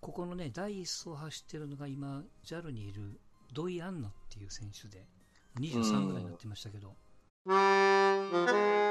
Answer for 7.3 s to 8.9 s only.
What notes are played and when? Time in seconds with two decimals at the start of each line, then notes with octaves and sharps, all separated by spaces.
7.48 G3
8.30 F3
8.46 B3
8.52 G#3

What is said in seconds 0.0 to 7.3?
ここのね、第一走を走ってるのが今、JAL にいる ドイ・アンナっていう選手で、23ぐらいになってましたけど、